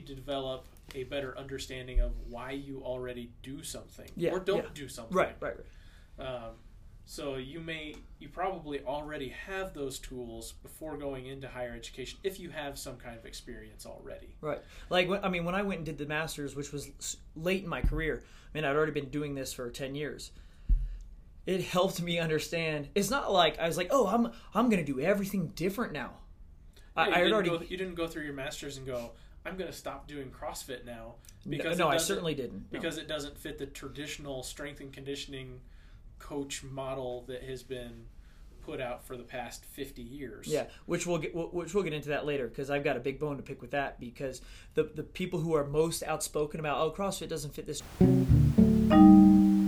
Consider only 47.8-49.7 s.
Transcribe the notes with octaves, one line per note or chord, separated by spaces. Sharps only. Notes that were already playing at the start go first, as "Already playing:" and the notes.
C3 F#3
D2 A#2 D3
D1 F#3 A3
G3 D#4 D#5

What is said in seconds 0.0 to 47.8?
develop a better understanding of why you already do something Yeah, or don't yeah. do something. Right, right, right. Um, so you may, you probably already have those tools before going into higher education if you have some kind of experience already. Right. Like, when, I mean, when I went and did the master's, which was late in my career, I mean, I'd already been doing this for 10 years. It helped me understand. It's not like I was like, oh, I'm I'm going to do everything different now. I, Yeah, I you, had didn't already. go, you didn't go through your master's and go, I'm going to stop doing CrossFit now because no, it I certainly didn't. No. because it doesn't fit the traditional strength and conditioning coach model that has been put out for the past 50 years. Yeah, which we'll get which we'll get into that later because I've got a big bone to pick with that because the the people who are most outspoken about oh CrossFit doesn't fit this